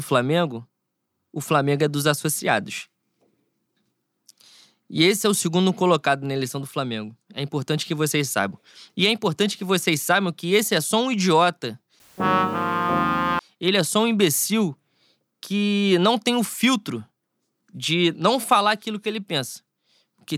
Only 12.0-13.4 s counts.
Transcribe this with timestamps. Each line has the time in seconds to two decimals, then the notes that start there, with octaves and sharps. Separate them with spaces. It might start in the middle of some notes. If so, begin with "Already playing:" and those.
12.20 G#2 D#3 F#3 G3 A#3 C#4
12.54 F3
12.88 D#2 D#3 G#3 C4 F4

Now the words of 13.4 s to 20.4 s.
Ele é só um imbecil que não tem o filtro de não falar aquilo que ele pensa. Porque